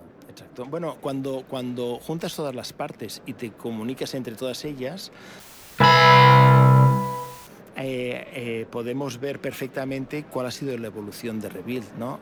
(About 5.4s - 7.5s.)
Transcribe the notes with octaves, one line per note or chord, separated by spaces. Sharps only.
C2 B4 E5 G#5 B5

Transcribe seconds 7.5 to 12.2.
eh, eh, podemos ver perfectamente cuál ha sido la evolución de Rebuild, ¿no?